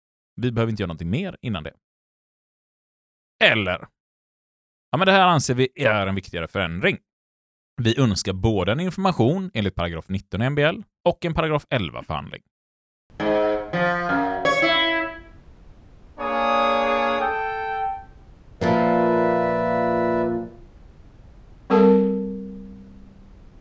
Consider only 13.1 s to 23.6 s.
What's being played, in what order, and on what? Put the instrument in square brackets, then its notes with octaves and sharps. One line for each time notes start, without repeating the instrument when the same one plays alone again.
[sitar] G#2
F3
F#2
C#5
E4
[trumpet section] A#3 D4 G#4 C#5 D5 D#6
A4 G5
[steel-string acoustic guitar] A#2 F3 A#3 [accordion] B4 D5 E5
[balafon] G3 C4 A4 A#4 A5